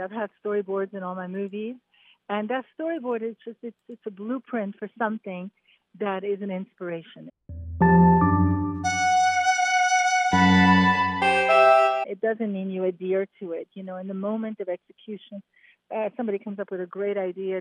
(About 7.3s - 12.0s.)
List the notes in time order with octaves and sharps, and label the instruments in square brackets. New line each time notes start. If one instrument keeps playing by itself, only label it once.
[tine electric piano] E2
E2 F3 G4 A5 A6
F#2 D4 D6
[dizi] F#5
[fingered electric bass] F#2 [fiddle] A5 B5
[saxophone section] G4 C5
G4 E5